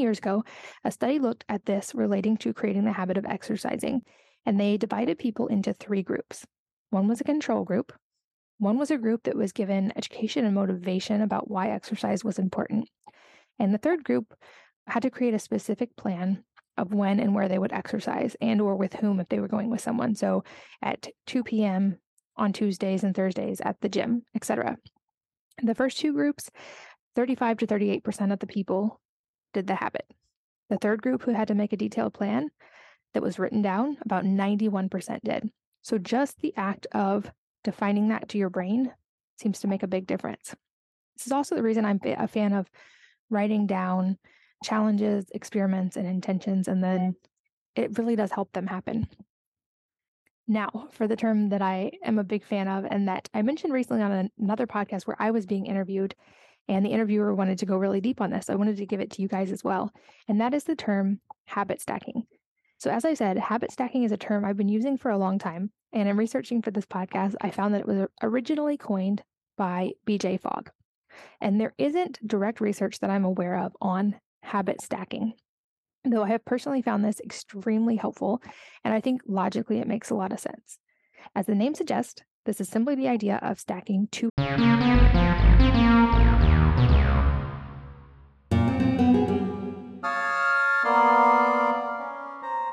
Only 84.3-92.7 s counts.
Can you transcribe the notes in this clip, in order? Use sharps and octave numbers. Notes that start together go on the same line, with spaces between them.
C#3
A#3
B3
G1
F3
G#1
C4
A#3
A1
D#2
B2
C#2
A#2
C4
C4
B3
G#4
G3
C#5 F5 A5 D#6 F6
A#3 B3 A#4 D5 F5 C6
C#4
C5 A#5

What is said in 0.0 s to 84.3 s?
years ago, a study looked at this relating to creating the habit of exercising, and they divided people into three groups. One was a control group, one was a group that was given education and motivation about why exercise was important, and the third group had to create a specific plan of when and where they would exercise and or with whom if they were going with someone. So at 2 p.m., on Tuesdays and Thursdays at the gym, etc. The first two groups, 35 to 38% of the people did the habit. The third group who had to make a detailed plan that was written down, about 91% did. So just the act of defining that to your brain seems to make a big difference. This is also the reason I'm a fan of writing down challenges, experiments, and intentions, and then it really does help them happen. Now, for the term that I am a big fan of, and that I mentioned recently on another podcast where I was being interviewed, and the interviewer wanted to go really deep on this. I wanted to give it to you guys as well. And that is the term habit stacking. So, as I said, habit stacking is a term I've been using for a long time. And in researching for this podcast, I found that it was originally coined by BJ Fogg. And there isn't direct research that I'm aware of on habit stacking though I have personally found this extremely helpful, and I think logically it makes a lot of sense. As the name suggests, this is simply the idea of stacking two